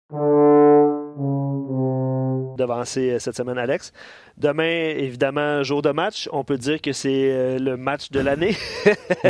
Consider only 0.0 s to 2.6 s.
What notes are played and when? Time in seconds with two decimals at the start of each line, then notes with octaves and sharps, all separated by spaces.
0.12 D3
1.16 C#3
1.67 C3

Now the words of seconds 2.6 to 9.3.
devancé euh, cette semaine, Alex. Demain, évidemment, jour de match. On peut dire que c'est le match de l'année